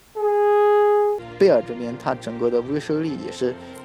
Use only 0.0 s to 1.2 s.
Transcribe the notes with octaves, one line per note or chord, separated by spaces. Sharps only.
G#4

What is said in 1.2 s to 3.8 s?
贝尔这边他整个的威慑力也是，